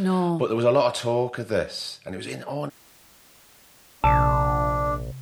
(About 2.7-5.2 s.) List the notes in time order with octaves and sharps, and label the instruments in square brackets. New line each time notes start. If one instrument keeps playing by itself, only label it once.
[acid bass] A#1 [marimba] C3 [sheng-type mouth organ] D4 [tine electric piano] A5